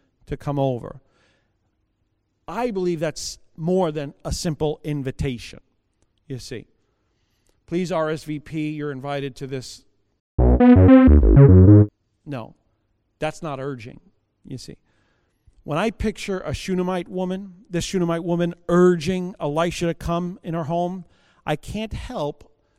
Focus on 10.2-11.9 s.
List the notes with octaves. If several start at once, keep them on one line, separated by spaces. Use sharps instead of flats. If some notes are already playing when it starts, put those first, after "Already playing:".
B1
B3
F#2
C4
D2
G#1
C#3
F#2
G#2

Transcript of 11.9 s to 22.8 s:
No, that's not urging, you see. When I picture a Shunammite woman, this Shunammite woman urging Elisha to come in her home, I can't help